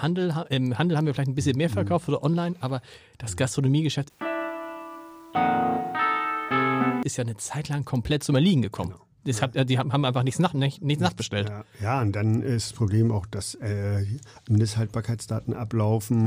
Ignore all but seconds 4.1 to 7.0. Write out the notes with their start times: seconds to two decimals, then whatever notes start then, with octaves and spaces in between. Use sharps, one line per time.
4.21 D4 E4 E5
5.35 F2 A#2 D#3 F#5 D#6
5.95 D#4 A4
6.51 C3 G#4 A4
6.80 B3